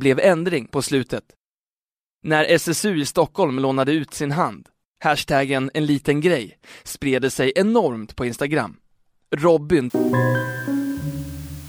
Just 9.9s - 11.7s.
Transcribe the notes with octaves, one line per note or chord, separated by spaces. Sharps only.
B3 D#4 F#4 G4
B2 C5 B5 C6 G#6 A6
G6
C#4
D#2 D3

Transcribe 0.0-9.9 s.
blev ändring på slutet. När SSU i Stockholm lånade ut sin hand, hashtaggen en liten grej, spred det sig enormt på Instagram. Robin